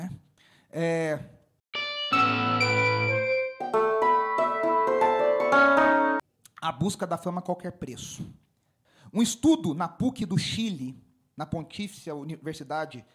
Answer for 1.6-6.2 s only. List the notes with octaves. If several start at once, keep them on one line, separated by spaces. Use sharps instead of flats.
D5
A2 B3 C#4 E6
B4 D7
C5
G5
A3
B5
E5
E4
C5
A5
D5
C#6
C#4
D#4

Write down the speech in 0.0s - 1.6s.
né? É,